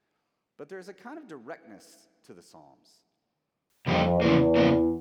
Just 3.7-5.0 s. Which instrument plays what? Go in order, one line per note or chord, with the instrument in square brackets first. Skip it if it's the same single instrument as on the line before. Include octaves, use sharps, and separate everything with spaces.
[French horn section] F2 [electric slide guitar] D3 G3 A#3 D#4 G4
[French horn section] E2 [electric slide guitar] C#3 F3 A#3
[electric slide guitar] C#3 F3 A#3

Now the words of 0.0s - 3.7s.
but there's a kind of directness to the Psalms.